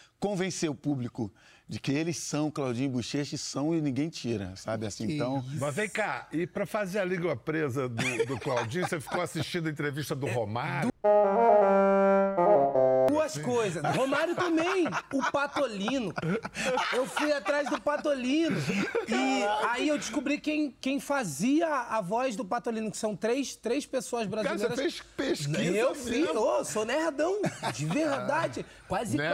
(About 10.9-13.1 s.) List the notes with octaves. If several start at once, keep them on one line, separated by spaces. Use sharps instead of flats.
G#3
G3
A#3
G#3
G3
F3
G#3
C#3
C3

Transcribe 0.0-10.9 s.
convencer o público de que eles são Claudinho e Bochecha e são e ninguém tira, sabe assim? Então, Mas vem cá, e pra fazer a língua presa do, do Claudinho, você ficou assistindo a entrevista do Romário?